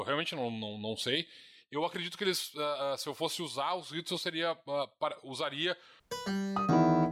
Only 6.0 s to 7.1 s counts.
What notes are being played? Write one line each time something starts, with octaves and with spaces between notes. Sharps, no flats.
B4
G3
D#6
E2 D#3 E4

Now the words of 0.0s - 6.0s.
realmente não, não, não sei. Eu acredito que eles, uh, se eu fosse usar os ritos, eu seria uh, para, usaria